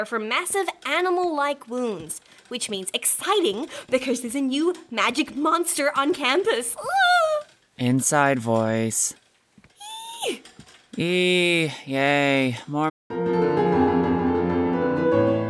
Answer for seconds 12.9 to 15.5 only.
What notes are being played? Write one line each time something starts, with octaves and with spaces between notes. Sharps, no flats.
F3 A#4
F3
A4
D3
F3 G#4
F2
G#4
F2
F2 G#4
F2
A4
F3
F2 A4
F2
B4
D3
E3 B4
A2 C#5
C#5